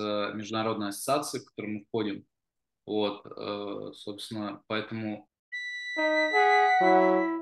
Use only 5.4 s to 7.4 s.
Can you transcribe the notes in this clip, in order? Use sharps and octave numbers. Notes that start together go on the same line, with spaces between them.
B6
D#4
G#4 F#5
F#3 E4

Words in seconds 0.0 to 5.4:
э, Международной ассоциацией, в которую мы входим. Вот, э, собственно, поэтому